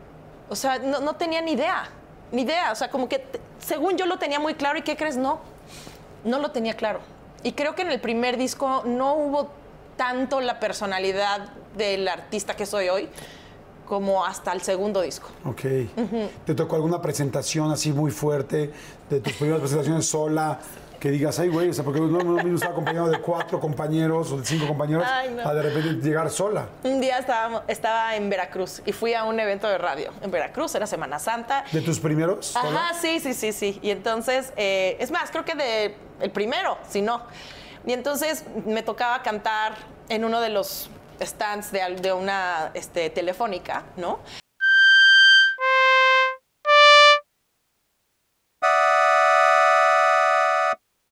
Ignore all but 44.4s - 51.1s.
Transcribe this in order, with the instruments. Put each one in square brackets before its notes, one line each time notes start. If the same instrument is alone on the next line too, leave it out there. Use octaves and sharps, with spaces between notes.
[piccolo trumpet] G6
C5
D5
[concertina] D5 E5 F#5 D#6